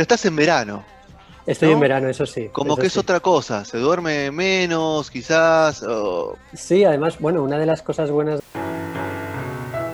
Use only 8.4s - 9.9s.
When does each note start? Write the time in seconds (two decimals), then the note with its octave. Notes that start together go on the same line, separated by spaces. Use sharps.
8.55 G1 F#2 E3
8.94 G1 F#2 E3
9.34 C#2 B2
9.74 E3 E5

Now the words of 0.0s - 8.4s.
estás en verano. Estoy ¿No? en verano, eso sí. Como eso que es sí. otra cosa. Se duerme menos, quizás. o- Sí, además, bueno, una de las cosas buenas